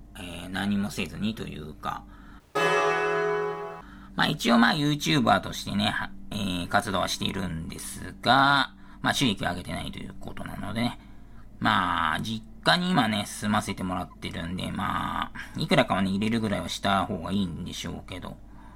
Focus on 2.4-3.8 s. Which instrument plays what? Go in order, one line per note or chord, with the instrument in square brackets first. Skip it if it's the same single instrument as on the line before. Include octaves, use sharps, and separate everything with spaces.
[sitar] E3 F#3 G#4